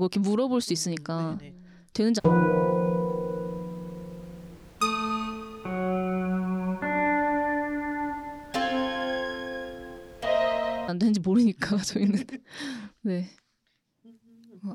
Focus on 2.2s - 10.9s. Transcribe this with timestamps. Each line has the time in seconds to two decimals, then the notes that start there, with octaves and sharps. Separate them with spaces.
2.24 D#3 F3 B4
4.81 A3 D#6
5.65 F#3
6.82 D4
8.54 C4 F4 A4 G#6
10.22 A#3 C5 D#5 E5